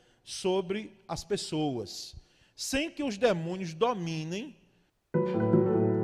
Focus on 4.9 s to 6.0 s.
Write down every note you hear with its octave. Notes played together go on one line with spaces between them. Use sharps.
F#3 B4
A2
B4
F#3
A4
A2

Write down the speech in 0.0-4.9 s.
sobre as pessoas, sem que os demônios dominem,